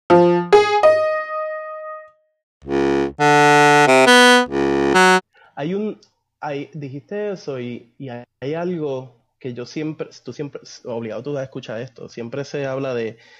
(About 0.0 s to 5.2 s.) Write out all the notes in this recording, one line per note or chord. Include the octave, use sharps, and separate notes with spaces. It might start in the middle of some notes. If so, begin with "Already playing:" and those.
F3
G#4
D#5
C#2
D3
C3
B3
C#2
F#3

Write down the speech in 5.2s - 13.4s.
Hay un, hay, dijiste eso y, y hay, hay algo que yo siempre, tú siempre, obligado tú a escuchar esto, siempre se habla de,